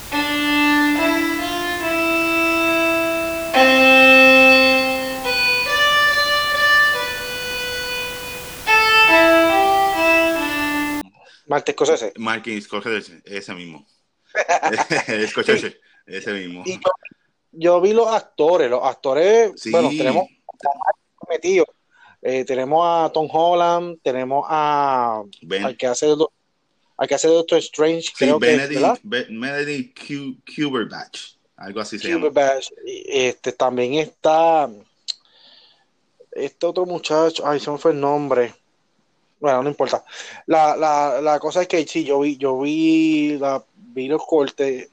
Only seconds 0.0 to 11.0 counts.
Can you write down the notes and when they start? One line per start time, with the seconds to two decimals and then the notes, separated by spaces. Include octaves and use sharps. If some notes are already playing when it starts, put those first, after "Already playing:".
0.12 D4
0.97 E4
1.40 F4
1.83 E4
3.54 C4
5.25 B4
5.67 D5
6.10 D5
6.53 D5
6.96 B4
8.66 A4
9.09 E4
9.52 G4
9.94 E4
10.38 D4